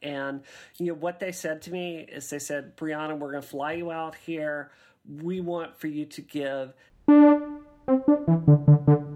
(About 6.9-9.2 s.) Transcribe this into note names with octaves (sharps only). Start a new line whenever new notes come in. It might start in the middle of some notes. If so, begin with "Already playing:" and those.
D4
C4
D4
E3
D3
D3
D3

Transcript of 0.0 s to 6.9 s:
And you know what they said to me is they said, Brianna, we're going to fly you out here. We want for you to give